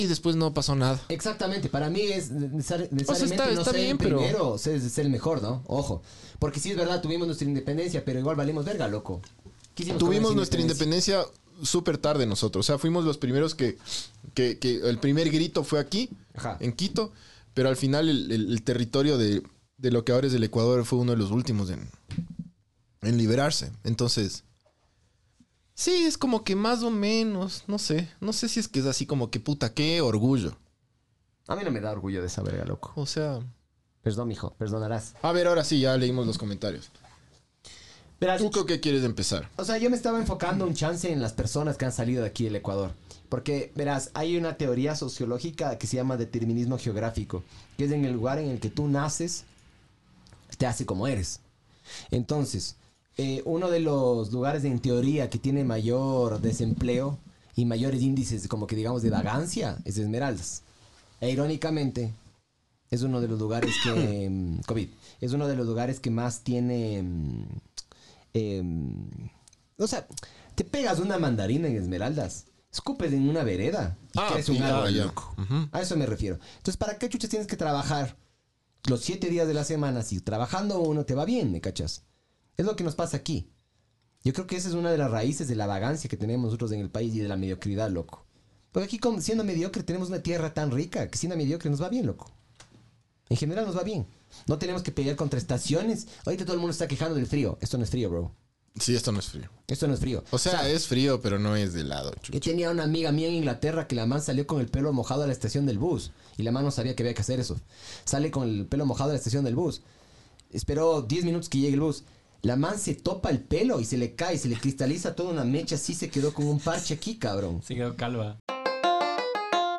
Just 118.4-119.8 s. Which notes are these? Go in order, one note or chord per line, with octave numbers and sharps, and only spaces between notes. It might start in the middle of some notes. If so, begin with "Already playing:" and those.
C4
C5
F4
D4
B4
G#4
F4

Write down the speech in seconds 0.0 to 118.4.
Y después no pasó nada. Exactamente, para mí es neces- necesariamente está- no está ser bien, el pero- primero, ser, ser el mejor, ¿no? Ojo. Porque sí es verdad, tuvimos nuestra independencia, pero igual valimos verga, loco. ¿Qué hicimos con Tuvimos nuestra independencia súper tarde nosotros. O sea, fuimos los primeros que, que, que el primer grito fue aquí, Ajá. en Quito. Pero al final el, el- el territorio de, de lo que ahora es el Ecuador fue uno de los últimos en, en liberarse. Entonces, sí, es como que más o menos, no sé. No sé si es que es así como que puta, qué orgullo. A mí no me da orgullo de esa verga, loco. O sea... Perdón, mijo, perdonarás. A ver, ahora sí, ya leímos los comentarios. Verás, ¿Tú con qué quieres empezar? O sea, yo me estaba enfocando un chance en las personas que han salido de aquí del Ecuador. Porque, verás, hay una teoría sociológica que se llama determinismo geográfico, que es en el lugar en el que tú naces, te hace como eres. Entonces, eh, uno de los lugares en teoría que tiene mayor desempleo y mayores índices, como que digamos, de vagancia, es Esmeraldas. E irónicamente, es uno de los lugares que... mm, COVID. Es uno de los lugares que más tiene... mm, em, o sea, te pegas una mandarina en Esmeraldas, escupes en una vereda y Ah, un árbol, ya. A eso me refiero. Entonces, ¿para qué chuchas tienes que trabajar los siete días de la semana? Si trabajando uno te va bien, ¿me cachas? Es lo que nos pasa aquí. Yo creo que esa es una de las raíces de la vagancia que tenemos nosotros en el país y de la mediocridad, loco. Porque aquí, siendo mediocre, tenemos una tierra tan rica que siendo mediocre nos va bien, loco. En general nos va bien. No tenemos que pelear contra estaciones. Ahorita todo el mundo está quejando del frío. Esto no es frío, bro. Sí, esto no es frío. Esto no es frío. O sea, es frío, pero no es de helado. Yo tenía una amiga mía en Inglaterra que la man salió con el pelo mojado a la estación del bus. Y la man no sabía que había que hacer eso. Sale con el pelo mojado a la estación del bus. Esperó 10 minutos que llegue el bus. La man se topa el pelo y se le cae, se le cristaliza toda una mecha así, se quedó con un parche aquí, cabrón. Se quedó calva.